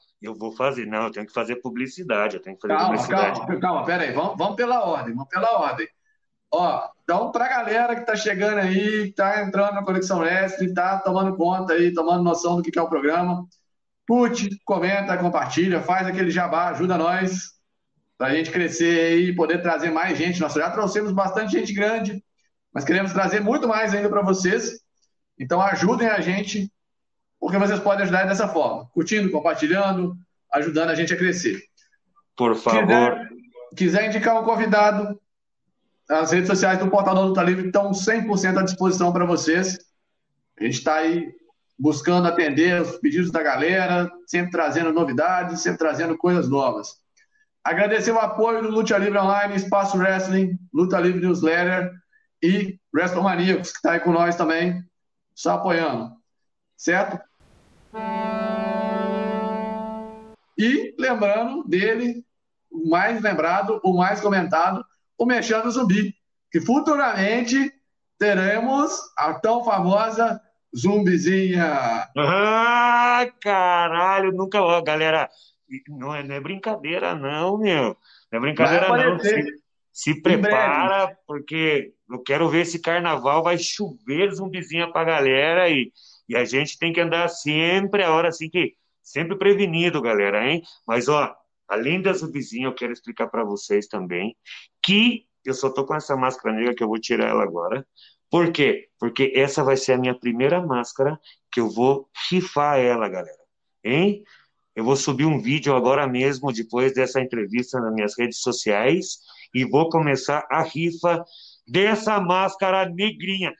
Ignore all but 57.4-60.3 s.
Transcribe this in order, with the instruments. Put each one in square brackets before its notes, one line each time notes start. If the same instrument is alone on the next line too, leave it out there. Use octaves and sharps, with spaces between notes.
[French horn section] F#3 G3 [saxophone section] A3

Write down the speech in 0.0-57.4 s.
eu vou fazer, não, eu tenho que fazer publicidade, eu tenho que fazer Calma, publicidade. calma, calma, pera aí. Vamos, vamos pela ordem, vamos pela ordem. Ó, então, pra galera que tá chegando aí, que tá entrando na Conexão Wrestling, tá tomando conta aí, tomando noção do que que é o programa, curte, comenta, compartilha, faz aquele jabá, ajuda nós pra gente crescer aí e poder trazer mais gente. Nós já trouxemos bastante gente grande, mas queremos trazer muito mais ainda para vocês. Então, ajudem a gente, porque vocês podem ajudar dessa forma, curtindo, compartilhando, ajudando a gente a crescer Por favor, quiser, quiser indicar um convidado, as redes sociais do Portal da Luta Livre estão 100% à disposição para vocês. A gente está aí buscando atender os pedidos da galera, sempre trazendo novidades, sempre trazendo coisas novas. Agradecer o apoio do Luta Livre Online, Espaço Wrestling, Luta Livre Newsletter e WrestleManiacos, que está aí com nós também, só apoiando. Certo?